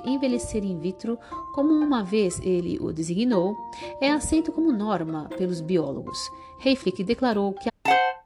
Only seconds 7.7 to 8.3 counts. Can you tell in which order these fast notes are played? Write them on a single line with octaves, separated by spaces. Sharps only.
A5 F#5 C5